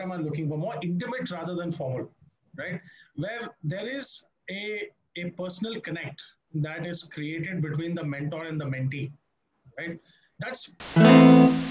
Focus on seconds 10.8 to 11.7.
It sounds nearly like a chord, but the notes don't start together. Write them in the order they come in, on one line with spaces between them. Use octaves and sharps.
E3 A3 B3 C4